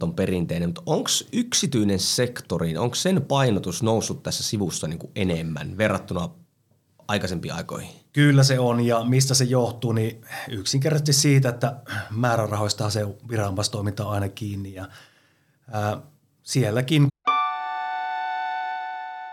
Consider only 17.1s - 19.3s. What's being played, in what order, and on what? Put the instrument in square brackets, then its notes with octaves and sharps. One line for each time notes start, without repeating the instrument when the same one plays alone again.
[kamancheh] F#5 A5 [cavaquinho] D6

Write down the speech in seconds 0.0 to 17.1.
on perinteinen, mutta onko yksityinen sektori, onko sen painotus noussut tässä sivussa niin kuin enemmän verrattuna aikaisempiin aikoihin? Kyllä se on ja mistä se johtuu, niin yksinkertaisesti siitä, että määrärahoista se viranomaistoiminta on aina kiinni ja ää, sielläkin